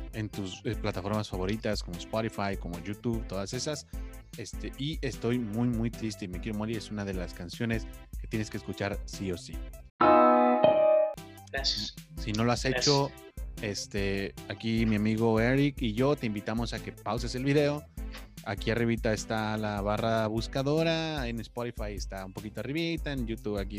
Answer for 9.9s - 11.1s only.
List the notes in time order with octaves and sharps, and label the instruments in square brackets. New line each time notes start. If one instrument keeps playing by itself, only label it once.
[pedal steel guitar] B3 E6 [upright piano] D#4 F4 [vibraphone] G#5
[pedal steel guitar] D5 D#5